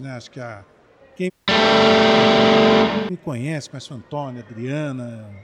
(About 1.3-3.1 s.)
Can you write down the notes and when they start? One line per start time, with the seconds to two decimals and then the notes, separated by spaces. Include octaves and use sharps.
1.49 G3 A3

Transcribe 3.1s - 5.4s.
me conhece, conhece o Antônio, a Adriana,